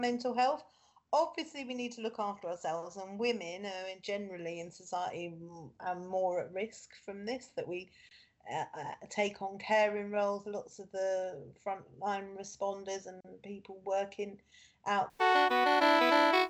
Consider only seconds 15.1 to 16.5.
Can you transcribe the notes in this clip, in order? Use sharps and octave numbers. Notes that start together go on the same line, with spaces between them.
F#4 A4
D4
B3 F#4
D4
D4 E4
B3
D4
F#4